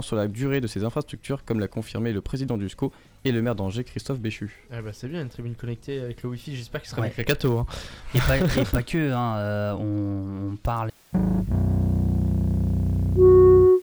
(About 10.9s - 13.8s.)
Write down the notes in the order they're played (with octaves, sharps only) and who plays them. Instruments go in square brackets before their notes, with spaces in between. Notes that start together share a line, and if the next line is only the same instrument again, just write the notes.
[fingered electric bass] G#1 F#3
B1 F#2
[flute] F#4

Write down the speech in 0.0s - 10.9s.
sur la durée de ses infrastructures, comme l'a confirmé le président du SCO et le maire d'Angers, Christophe Béchu. Ah bah c'est bien une tribune connectée avec le wifi, j'espère qu'il sera Ouais. avec le Cato. Hein. Et pas, et pas que, hein, euh, on, on parle